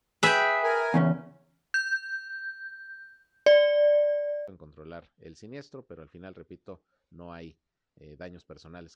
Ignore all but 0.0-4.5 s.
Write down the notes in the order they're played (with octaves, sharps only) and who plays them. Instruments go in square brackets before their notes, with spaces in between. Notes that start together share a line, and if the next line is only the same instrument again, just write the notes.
[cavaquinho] G#4 G5 [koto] B4 E5
[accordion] A#4 G#5
[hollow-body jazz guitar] E2 C#3 C#4
[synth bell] G6
D5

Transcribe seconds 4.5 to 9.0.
en controlar el siniestro, pero al final, repito, no hay eh, daños personales